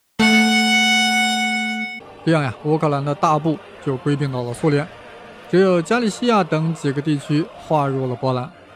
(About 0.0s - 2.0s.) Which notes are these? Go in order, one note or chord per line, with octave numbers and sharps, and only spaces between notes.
A3 F#5